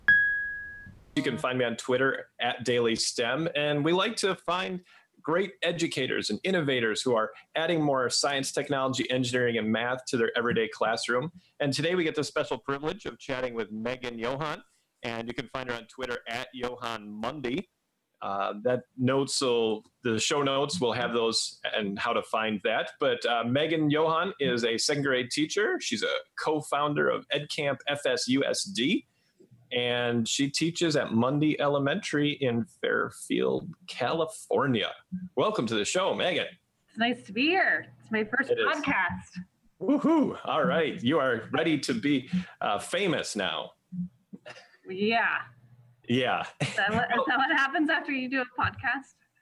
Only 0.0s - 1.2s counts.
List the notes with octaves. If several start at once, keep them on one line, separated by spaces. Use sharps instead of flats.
G#6